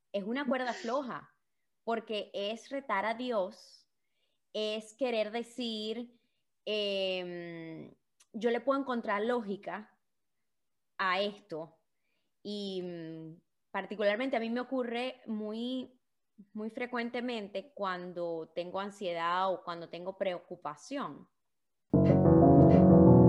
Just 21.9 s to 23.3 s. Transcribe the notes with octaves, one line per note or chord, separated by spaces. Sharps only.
F#1
F#3
E2
C#3
F#1
F#3
E2
B2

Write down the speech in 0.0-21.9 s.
es una cuerda floja. Porque es retar a Dios, es querer decir, em, yo le puedo encontrar lógica a esto. Y mm, particularmente a mí me ocurre muy muy frecuentemente cuando tengo ansiedad o cuando tengo preocupación.